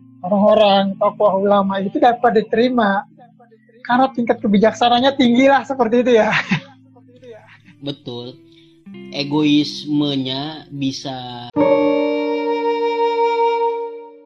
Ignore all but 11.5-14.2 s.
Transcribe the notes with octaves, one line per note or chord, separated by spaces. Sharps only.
D4 A#4 C#5